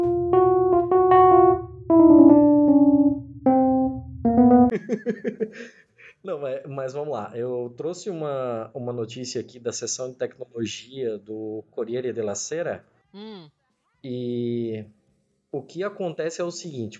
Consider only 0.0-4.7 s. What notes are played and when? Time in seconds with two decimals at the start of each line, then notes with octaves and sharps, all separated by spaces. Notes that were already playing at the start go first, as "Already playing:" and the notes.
Already playing: F4
0.33 F#4
0.73 F4
0.92 F#4
1.11 F#4
1.31 F4
1.90 E4
2.00 D#4
2.10 D4
2.19 C#4
2.29 D4
2.68 C#4
3.46 C4
4.25 A#3
4.38 B3
4.50 B3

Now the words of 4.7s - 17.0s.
Não, mas, vamos lá. Eu trouxe uma, uma notícia aqui da seção de tecnologia do Corriere della Sera. Hum. E o que acontece é o seguinte.